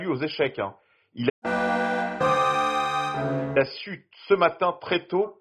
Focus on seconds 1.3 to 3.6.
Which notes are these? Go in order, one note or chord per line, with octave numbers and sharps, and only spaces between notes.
B1 A#3 B4 G5
D2 C5 G5 D6 D#6
D2 C#3 A3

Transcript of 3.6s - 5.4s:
a su ce matin très tôt